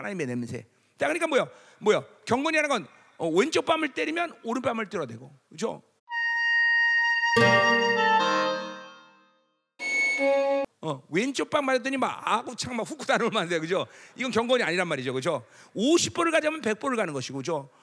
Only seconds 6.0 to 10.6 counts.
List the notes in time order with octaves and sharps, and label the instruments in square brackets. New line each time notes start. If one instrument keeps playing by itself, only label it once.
[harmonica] A#5
[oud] G3 A#3
[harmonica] A4 A5
D#3 C5
[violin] C#7
C#4